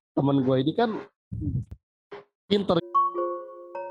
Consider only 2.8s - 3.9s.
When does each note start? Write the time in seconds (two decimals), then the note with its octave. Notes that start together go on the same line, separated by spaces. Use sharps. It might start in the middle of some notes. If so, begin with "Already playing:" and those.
Already playing: F4 C#5
2.95 C#6
3.14 F4 G#4 C5
3.75 C#5 A#5